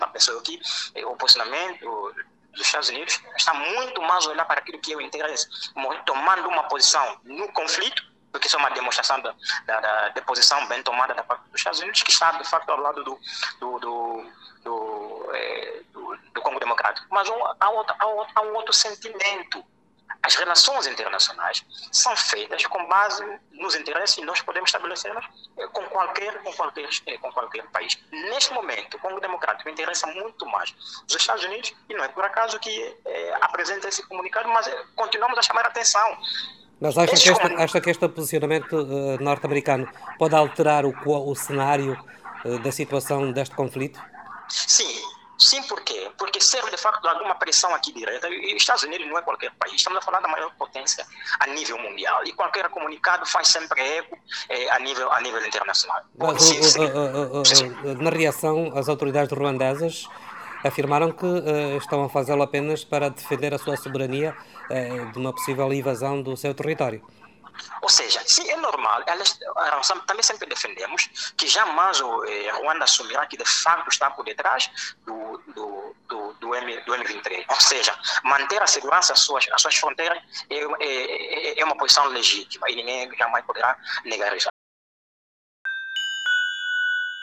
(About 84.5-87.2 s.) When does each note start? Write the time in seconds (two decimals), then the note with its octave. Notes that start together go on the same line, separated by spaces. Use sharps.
85.65 G6
85.96 F#7
86.26 F#6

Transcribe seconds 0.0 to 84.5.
Então, pessoa que eh, o posicionamento dos Estados Unidos está muito mais olhar para aquilo que é o interesse, tomando uma posição no conflito porque isso é uma demonstração da, da, da, posição bem tomada da parte dos Estados Unidos, que está, de facto, ao lado do, do, do, do, é, do, do Congo Democrático. Mas um, há, outro, há, outro, há um outro sentimento. As relações internacionais são feitas com base nos interesses e nós podemos estabelecê-las é, com qualquer, com, qualquer, é, com qualquer país. Neste momento, o Congo Democrático interessa muito mais os Estados Unidos e não é por acaso que é, apresenta esse comunicado, mas é, continuamos a chamar a atenção. Mas acha que, este, acha que este posicionamento uh, norte-americano pode alterar o, o cenário uh, da situação deste conflito? Sim, sim, por quê? Porque serve de facto alguma pressão aqui direta. E os Estados Unidos não é qualquer país, estamos a falar da maior potência a nível mundial. E qualquer comunicado faz sempre eco eh, a, nível, a nível internacional. Mas, sim, sim. Uh, na reação, as autoridades ruandesas afirmaram que uh, estão a fazê-lo apenas para defender a sua soberania uh, de uma possível invasão do seu território. Ou seja, sim, é normal, elas, também sempre defendemos que jamais o eh, Ruanda assumirá que de facto está por detrás do, do, do, do, M, do M23. Ou seja, manter a segurança às suas, às suas fronteiras é, é, é uma posição legítima e ninguém jamais poderá negar isso.